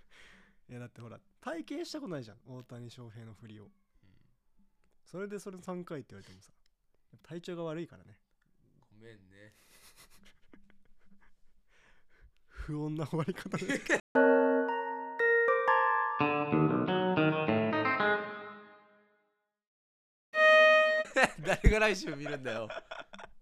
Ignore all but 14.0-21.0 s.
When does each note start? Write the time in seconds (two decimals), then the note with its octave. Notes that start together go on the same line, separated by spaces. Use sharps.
14.15 C4 A#4 C#5 D#5 A5 F#6
14.69 A#5
15.19 A#4 A#6
15.48 C5 D6
15.68 A5 A#5 C6 D6 G#6 A6
16.21 D3
16.52 D#2
16.69 B1
16.88 F#3
17.17 D#3
17.32 D#3
17.48 A2
17.73 D#4
17.85 C4
18.00 G#3
20.35 D#5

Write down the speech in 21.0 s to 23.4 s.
誰が来週見るんだよ。